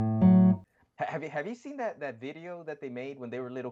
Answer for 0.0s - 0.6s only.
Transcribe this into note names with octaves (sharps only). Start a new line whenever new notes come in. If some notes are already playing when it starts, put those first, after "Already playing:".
Already playing: A2
F#3